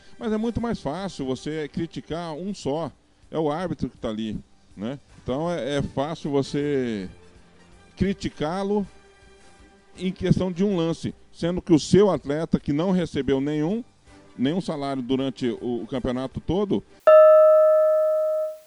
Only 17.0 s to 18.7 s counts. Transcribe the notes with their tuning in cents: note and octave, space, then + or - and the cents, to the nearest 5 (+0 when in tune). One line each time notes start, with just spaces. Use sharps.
D#5 +0 E6 +0